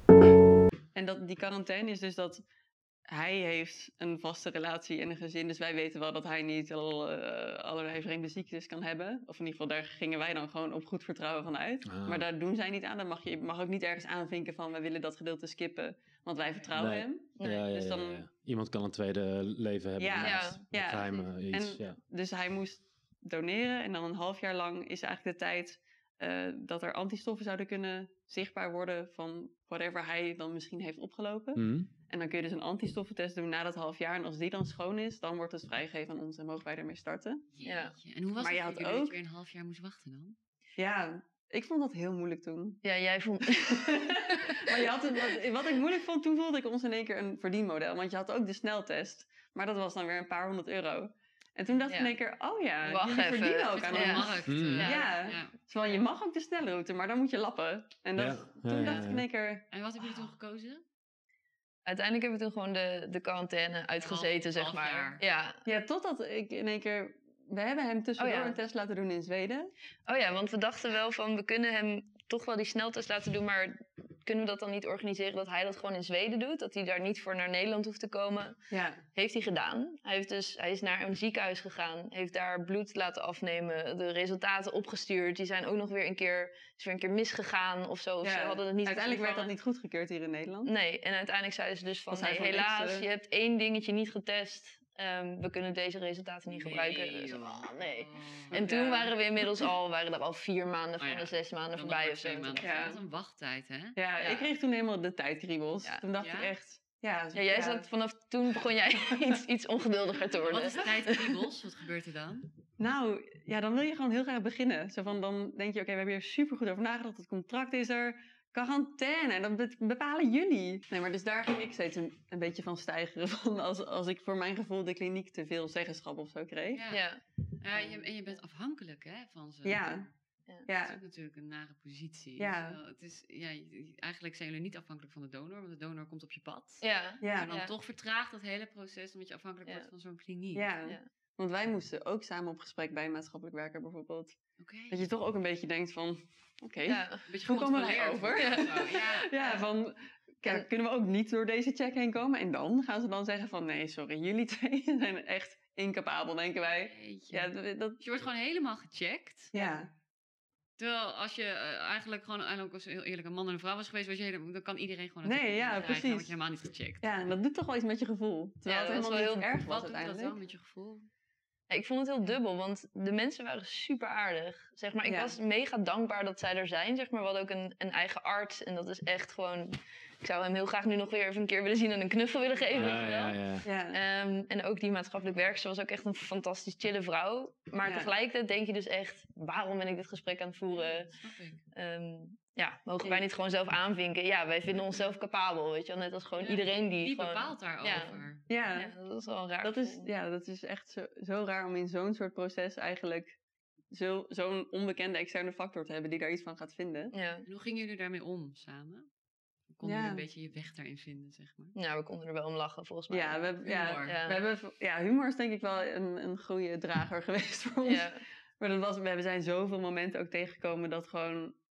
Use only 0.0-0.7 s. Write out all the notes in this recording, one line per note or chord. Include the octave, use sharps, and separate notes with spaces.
F#2 A4
A4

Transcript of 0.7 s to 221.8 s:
En dat, die quarantaine is dus dat hij heeft een vaste relatie en een gezin. Dus wij weten wel dat hij niet al, eh, allerlei vreemde ziektes kan hebben. Of in ieder geval, daar gingen wij dan gewoon op goed vertrouwen van uit. Ah. Maar daar doen zij niet aan. Dan mag je mag ook niet ergens aanvinken van... we willen dat gedeelte skippen, want wij vertrouwen Nee. hem. Ja, ja, Dus dan- ja. Iemand kan een tweede leven hebben. Ja, naast ja, geheime iets. En ja. Dus hij moest doneren. En dan een half jaar lang is eigenlijk de tijd... eh, dat er antistoffen zouden kunnen zichtbaar worden... van whatever hij dan misschien heeft opgelopen. Mhm. En dan kun je dus een antistoffentest doen na dat half jaar. En als die dan schoon is, dan wordt het vrijgegeven aan ons en mogen wij ermee starten. Ja. En hoe was Maar het je had jullie dat ook- je weer een half jaar moest wachten dan? Ja, ik vond dat heel moeilijk toen. Ja, jij vond... maar je had het, wat, wat ik moeilijk vond, toen voelde ik ons in één keer een verdienmodel. Want je had ook de sneltest. Maar dat was dan weer een paar honderd euro. En toen dacht ik in één keer, oh ja, Wacht jullie even. verdienen ook aan gewoon Ja. de markt. Mm. eh, Ja. ja. Terwijl je mag ook de snelle route, maar dan moet je lappen. En dat, Ja, ja, toen ja, dacht ik ja. in één keer, En wat hebben jullie toen gekozen? Uiteindelijk hebben we toen gewoon de, de quarantaine uitgezeten, Half- zeg half maar. jaar. Ja. ja, totdat ik in één keer... We hebben hem tussendoor Oh ja. een test laten doen in Zweden. Oh ja, want we dachten wel van, we kunnen hem toch wel die sneltest laten doen, maar kunnen we dat dan niet organiseren dat hij dat gewoon in Zweden doet? Dat hij daar niet voor naar Nederland hoeft te komen? Ja, Heeft hij gedaan. Hij, heeft dus, hij is naar een ziekenhuis gegaan, heeft daar bloed laten afnemen, de resultaten opgestuurd. Die zijn ook nog weer een keer, is weer een keer misgegaan of zo. Of Ja, ze hadden het niet uiteindelijk werd dat niet goedgekeurd hier in Nederland. Nee, en uiteindelijk zeiden ze dus van, nee, helaas, extra? je hebt één dingetje niet getest. Ehm, we kunnen deze resultaten niet gebruiken. Nee, Dus, nee. Oh. En toen waren we inmiddels al, waren er al vier maanden van Oh ja. de zes maanden Dan voorbij of zo. twee maanden. Ja. Dat is een wachttijd, hè? Ja, Ja. ik kreeg toen helemaal de tijdkriebels. Ja. Toen dacht Ja? ik echt... Ja, Ja, jij zat vanaf toen begon jij iets, iets ongeduldiger te Wat worden. is tijdkriebels? Wat gebeurt er dan? Nou, ja, dan wil je gewoon heel graag beginnen. Zo van, dan denk je, oké, we hebben hier super goed over nagedacht. Het contract is er. Quarantaine, en dat be- bepalen jullie. Nee, maar dus daar ging ik steeds een, een beetje van stijgeren. Van als, als ik voor mijn gevoel de kliniek te veel zeggenschap of zo kreeg. Ja. Ja, Ja, je, en je bent afhankelijk hè, van ze. Ja, Ja. Dat is ook natuurlijk een nare positie. Ja. Terwijl Het is, ja, eigenlijk zijn jullie niet afhankelijk van de donor, want de donor komt op je pad. ja, ja, Maar dan Ja. toch vertraagt dat hele proces omdat je afhankelijk Ja. wordt van zo'n kliniek. ja. Ja. Want wij moesten ook samen op gesprek bij een maatschappelijk werker bijvoorbeeld. Dat je toch ook een beetje denkt van, oké, ja. Een beetje Hoe komen gecontroleerd over? zo. Ja. Ja, van ja, En- kunnen we ook niet door deze check heen komen? En dan gaan ze dan zeggen van nee, sorry, jullie twee zijn echt incapabel, denken wij. Jeetje. Ja, dat, Dus je wordt gewoon helemaal gecheckt. ja. Terwijl als je eh, eigenlijk gewoon eigenlijk als heel eerlijk een man en een vrouw was geweest, was je helemaal, dan kan iedereen gewoon Nee, ja, precies. Dan je helemaal niet gecheckt. ja, en dat doet toch wel iets met je gevoel. Terwijl Ja, het helemaal wel niet heel- erg was Wat doet dat dan met je gevoel? Ja, Ik vond het heel dubbel, want de mensen waren super aardig. Zeg maar, ik Ja. was mega dankbaar dat zij er zijn. Zeg maar, we hadden ook een, een eigen arts. En dat is echt gewoon... Ik zou hem heel graag nu nog weer even een keer willen zien en een knuffel willen geven. Ja, ja, ja. Ja. Ehm, en ook die maatschappelijk werkster was ook echt een fantastisch chille vrouw. Maar Ja. tegelijkertijd denk je dus echt... Waarom ben ik dit gesprek aan het voeren? Dat snap ik. Ehm, ja, mogen wij niet gewoon zelf aanvinken? Ja, wij vinden onszelf capabel, weet je wel. Net als gewoon Ja, iedereen die Wie gewoon... bepaalt daarover? Ja. Ja, dat is wel raar dat, is, ja, dat is echt zo, zo raar om in zo'n soort proces eigenlijk zo- zo'n onbekende externe factor te hebben die daar iets van gaat vinden. Ja. En hoe gingen jullie daarmee om samen? Hoe Konden Ja. jullie een beetje je weg daarin vinden, zeg maar? Nou, we konden er wel om lachen, volgens mij. Ja, we, hebben- ja, Humor. Ja. we hebben, ja, humor is denk ik wel een, een goede drager geweest voor ons. Ja. Maar dat was, we zijn zoveel momenten ook tegengekomen dat gewoon